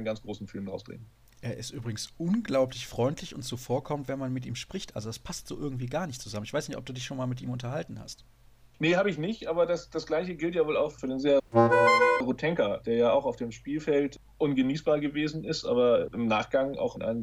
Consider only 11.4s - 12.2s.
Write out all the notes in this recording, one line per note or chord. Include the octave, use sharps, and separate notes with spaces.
A#2
B4
C6
B4